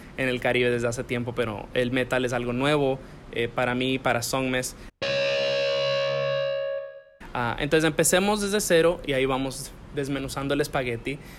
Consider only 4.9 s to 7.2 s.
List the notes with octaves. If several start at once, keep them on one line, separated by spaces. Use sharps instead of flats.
C#5 D#5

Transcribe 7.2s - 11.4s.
Uh, entonces empecemos desde cero y ahí vamos desmenuzando el espagueti.